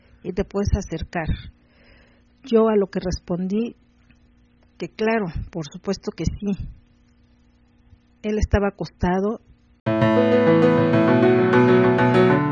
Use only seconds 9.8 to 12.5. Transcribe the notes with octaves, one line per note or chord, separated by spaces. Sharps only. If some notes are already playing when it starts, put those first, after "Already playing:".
A2
A2
B3
B3
E3
B3
A2
A2
B2
F#4
F#3
B2
F#3
B2
B2
F#3
D3